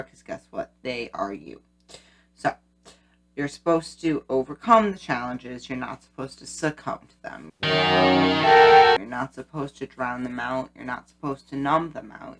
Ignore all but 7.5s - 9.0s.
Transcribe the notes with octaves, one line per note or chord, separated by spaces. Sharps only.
F#2 D#3
F#4 A4 A#4 E5 G5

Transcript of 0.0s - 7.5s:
because guess what? They are you. So, you're supposed to overcome the challenges. You're not supposed to succumb to them.